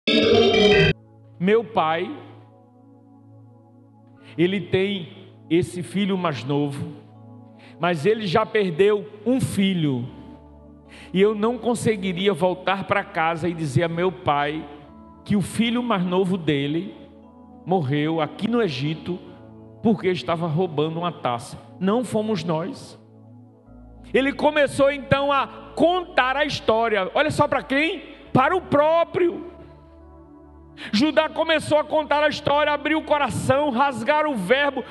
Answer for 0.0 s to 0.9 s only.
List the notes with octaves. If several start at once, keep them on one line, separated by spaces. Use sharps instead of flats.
A3 A#3 D4 A4 C#5 D#5
G2 G#4 A#4
A#3 G4 A4 F5
F#1 G3 G#4 D#5 F#5
G#1 G2 D#3 E3 G4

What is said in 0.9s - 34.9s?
Meu pai, ele tem esse filho mais novo mas ele já perdeu um filho. E eu não conseguiria voltar para casa e dizer a meu pai que o filho mais novo dele morreu aqui no Egito porque estava roubando uma taça. Não fomos nós. Ele começou então a contar a história. Olha só para quem? Para o próprio. Judá começou a contar a história, abrir o coração, rasgar o verbo.